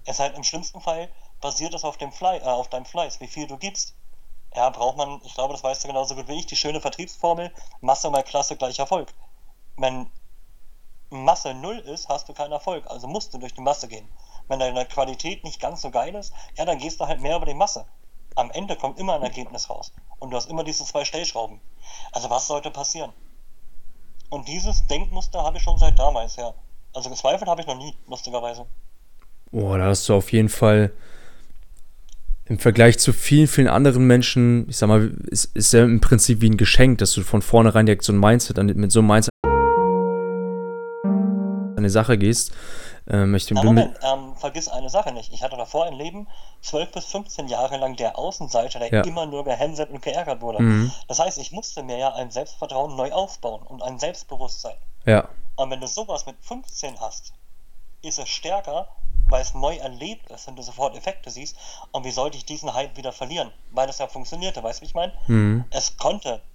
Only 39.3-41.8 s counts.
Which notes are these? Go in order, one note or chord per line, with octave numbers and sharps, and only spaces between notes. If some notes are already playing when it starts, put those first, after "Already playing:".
C#2 A4 A#4
F#3
G3 A3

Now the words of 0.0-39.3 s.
Es halt im schlimmsten Fall basiert es auf dem Fly, äh, auf deinem Fleiß, wie viel du gibst ja, braucht man, ich glaube, das weißt du genauso gut wie ich, die schöne Vertriebsformel, Masse mal Klasse gleich Erfolg. Wenn Masse null ist, hast du keinen Erfolg, also musst du durch die Masse gehen. Wenn deine Qualität nicht ganz so geil ist, ja, dann gehst du halt mehr über die Masse. Am Ende kommt immer ein Ergebnis raus. Und du hast immer diese zwei Stellschrauben. Also was sollte passieren? Und dieses Denkmuster habe ich schon seit damals, ja. Also gezweifelt habe ich noch nie, lustigerweise. Boah, da hast du auf jeden Fall im Vergleich zu vielen, vielen anderen Menschen, ich sag mal, ist, ist ja im Prinzip wie ein Geschenk, dass du von vornherein direkt so ein Mindset an, mit so einem Mindset